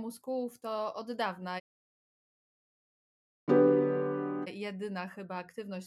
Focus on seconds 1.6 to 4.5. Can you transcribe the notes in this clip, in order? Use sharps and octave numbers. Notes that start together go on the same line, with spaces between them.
D3 F#3 B3 G4 B4